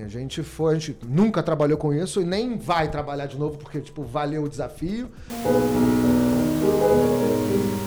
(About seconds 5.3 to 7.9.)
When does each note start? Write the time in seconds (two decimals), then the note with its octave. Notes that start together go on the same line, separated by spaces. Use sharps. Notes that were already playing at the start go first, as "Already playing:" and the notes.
Already playing: A#3
5.45 B1 G#4 B4
5.74 B1
6.03 E2
6.33 D#3
6.61 G#3 G4 A#4
6.81 G#4 B4
6.91 E1
7.01 A#4 C#5
7.19 G#2 A#4 C#5
7.49 G3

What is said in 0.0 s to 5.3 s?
A gente foi, a gente nunca trabalhou com isso e nem vai trabalhar de novo, porque, tipo, valeu o desafio,